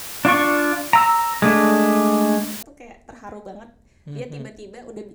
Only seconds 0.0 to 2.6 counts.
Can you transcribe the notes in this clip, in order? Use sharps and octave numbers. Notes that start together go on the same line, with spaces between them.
D4 F4 D5 C#6
A#5 E6
G#3 A3 D4